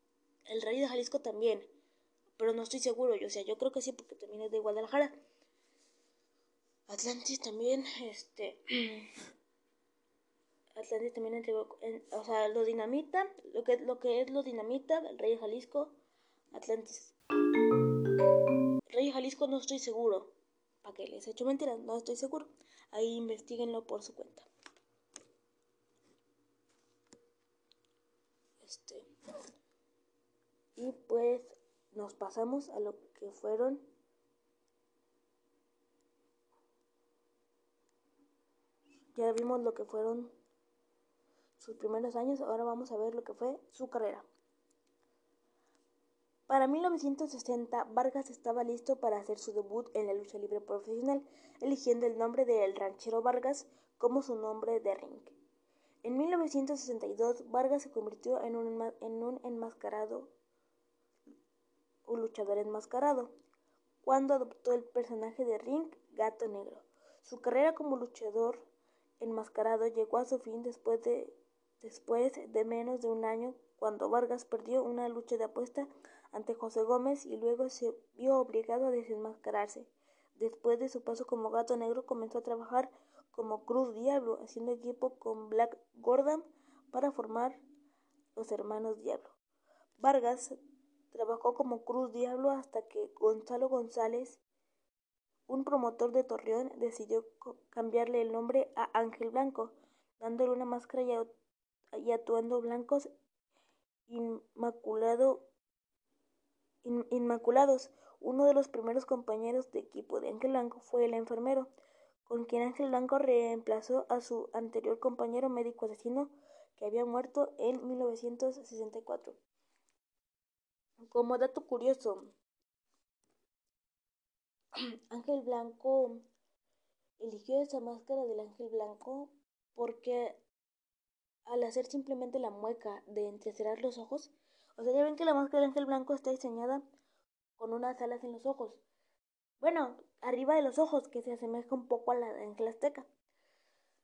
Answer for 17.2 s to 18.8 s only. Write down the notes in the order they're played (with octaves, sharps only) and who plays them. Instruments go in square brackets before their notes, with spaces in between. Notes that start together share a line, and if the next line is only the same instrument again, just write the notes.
[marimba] D4 F4 G#4
A#3 A4
C3
G4
C#5 D5 B5
C4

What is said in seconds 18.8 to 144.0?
Rey Jalisco no estoy seguro. ¿Para qué les he hecho mentiras? No estoy seguro. Ahí investiguenlo por su cuenta. Este. Y pues nos pasamos a lo que fueron Ya vimos lo que fueron sus primeros años, ahora vamos a ver lo que fue su carrera. Para 1960, Vargas estaba listo para hacer su debut en la lucha libre profesional, eligiendo el nombre de El Ranchero Vargas como su nombre de ring. En 1962, Vargas se convirtió en un, en un enmascarado, un luchador enmascarado, cuando adoptó el personaje de Ring Gato Negro. Su carrera como luchador enmascarado llegó a su fin después de, después de menos de un año cuando Vargas perdió una lucha de apuesta ante José Gómez y luego se vio obligado a desenmascararse. Después de su paso como gato negro comenzó a trabajar como Cruz Diablo, haciendo equipo con Black Gordon para formar los hermanos Diablo. Vargas trabajó como Cruz Diablo hasta que Gonzalo González un promotor de Torreón decidió cambiarle el nombre a Ángel Blanco, dándole una máscara y, atuendo blancos inmaculado, inmaculados. Uno de los primeros compañeros de equipo de Ángel Blanco fue el enfermero, con quien Ángel Blanco reemplazó a su anterior compañero médico asesino que había muerto en 1964. Como dato curioso, Ángel Blanco eligió esa máscara del Ángel Blanco porque al hacer simplemente la mueca de entrecerrar los ojos, o sea, ya ven que la máscara del Ángel Blanco está diseñada con unas alas en los ojos. Bueno, arriba de los ojos, que se asemeja un poco a la de Ángel Azteca.